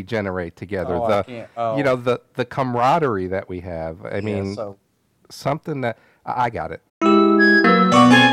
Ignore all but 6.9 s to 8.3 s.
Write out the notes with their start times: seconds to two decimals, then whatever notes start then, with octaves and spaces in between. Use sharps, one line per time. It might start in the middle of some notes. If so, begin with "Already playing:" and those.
7.02 G#3 E4 G4 E6
7.38 G#6
7.64 F#3 A#3 B4 E6
7.92 B2 B3 F#4 D5 C#6 D6
8.11 C4 F4 A4 G#5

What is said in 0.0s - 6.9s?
generate together, Oh, the oh. you know the the camaraderie that we have. I Yeah, mean, so something that I got it.